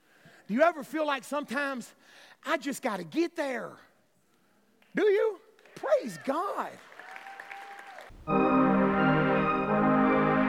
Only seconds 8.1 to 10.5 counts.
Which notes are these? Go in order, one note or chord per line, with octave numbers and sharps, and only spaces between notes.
D#3 G3 C4 D#6
F6
D#6
D#3 G#3 C4
D6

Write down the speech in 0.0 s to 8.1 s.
Do you ever feel like sometimes I just got to get there? Do you? Praise God.